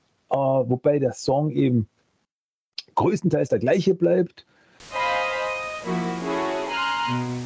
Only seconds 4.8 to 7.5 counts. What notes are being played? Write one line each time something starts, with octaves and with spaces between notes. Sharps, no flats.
C5 D#5 F5 G#5 B5
D#5
F3 A#3 E4 F#4
C#4 E4 F#4 G#4 A4 C#5
G#5 A#5 C6 F6 F#6
B2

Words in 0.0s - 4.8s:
äh, wobei der Song eben größtenteils der gleiche bleibt,